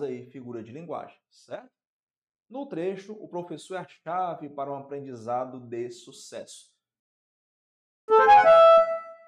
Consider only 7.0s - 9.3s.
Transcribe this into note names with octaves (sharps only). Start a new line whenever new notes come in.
A4
C5
G#5
F#5
E5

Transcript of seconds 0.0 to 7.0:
aí figura de linguagem, certo? No trecho, o professor é a chave para um aprendizado de sucesso.